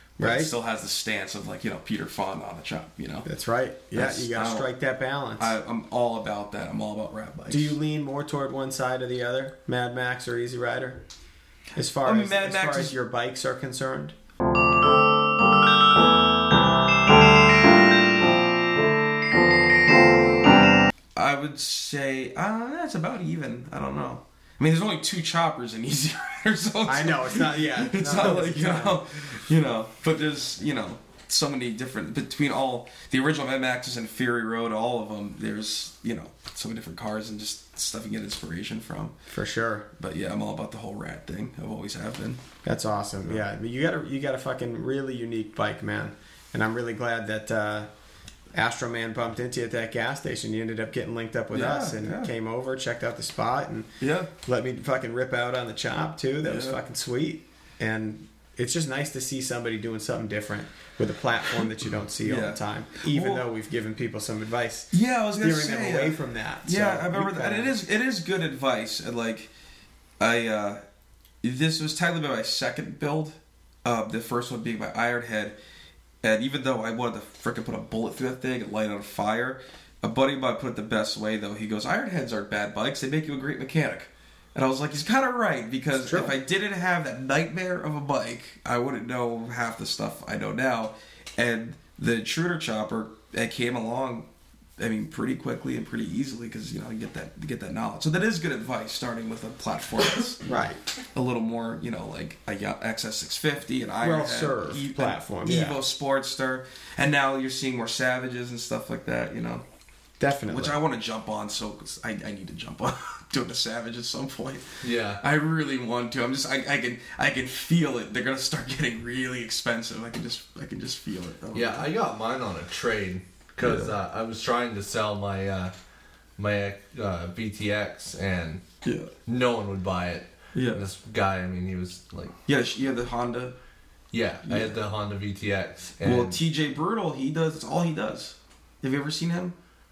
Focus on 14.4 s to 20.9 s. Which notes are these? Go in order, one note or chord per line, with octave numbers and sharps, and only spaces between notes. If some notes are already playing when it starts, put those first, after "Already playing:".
Already playing: D2 C3 F3
D6
D6
D3 A3 C4 E6
D3 G3 A#3 D6
E6
F6
G6
E6
F6
E2 E3 A3 E4 E6
C2 C3 E3 G6
C7 E7
D2 D3 G3 D7 F7
C7 E7
C7 E7
A#6 D7
A2 G3 A#3 D4 F4
A#6
G6
A#2 F3 C4 E4
D3 A3 E4
C7
E2 D3 F3 A#6
C7
C7
A#6 D7
E2 D3 A3 C4 F4 C7 E7
E2 C3 G3 D4 D7 F7
C7 E7